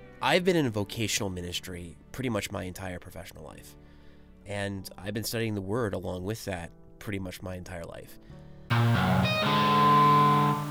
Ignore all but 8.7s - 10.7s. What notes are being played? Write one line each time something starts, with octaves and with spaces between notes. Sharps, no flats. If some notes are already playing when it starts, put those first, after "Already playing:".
A#2
C2 F#2
D#5
G#2 D3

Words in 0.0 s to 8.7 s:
I've been in vocational ministry pretty much my entire professional life. And I've been studying the Word along with that pretty much my entire life.